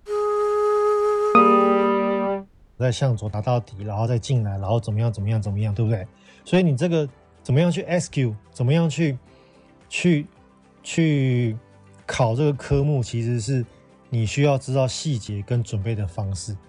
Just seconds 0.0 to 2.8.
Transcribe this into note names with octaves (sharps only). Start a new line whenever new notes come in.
G#4
G3 A#3 D#6